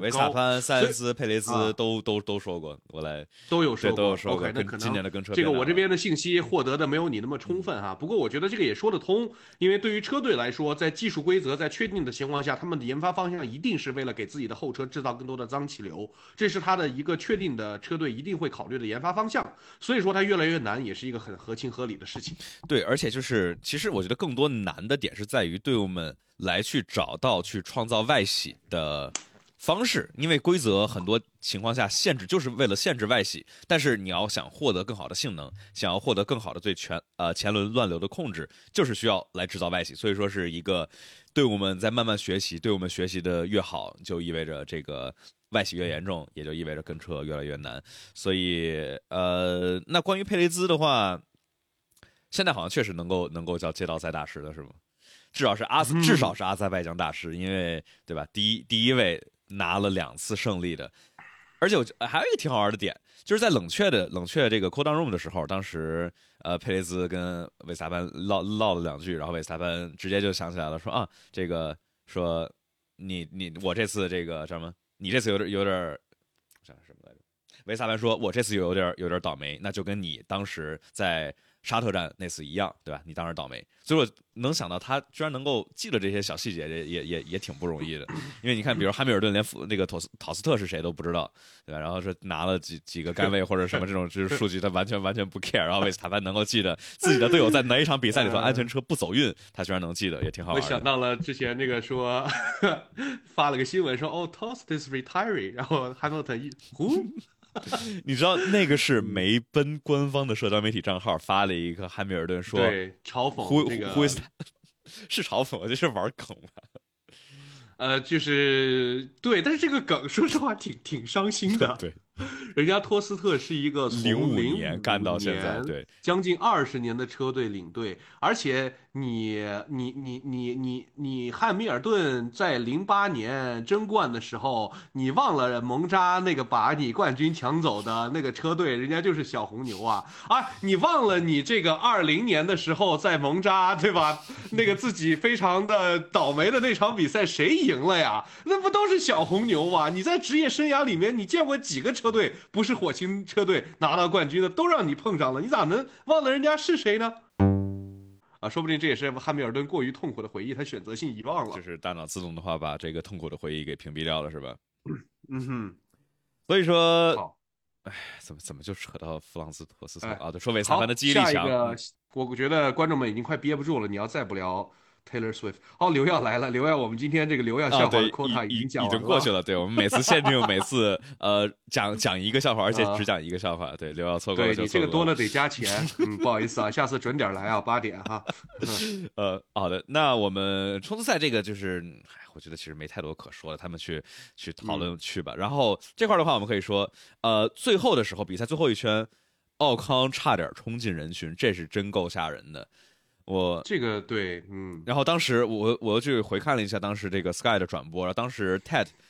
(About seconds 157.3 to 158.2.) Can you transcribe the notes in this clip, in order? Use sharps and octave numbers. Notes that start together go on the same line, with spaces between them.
G2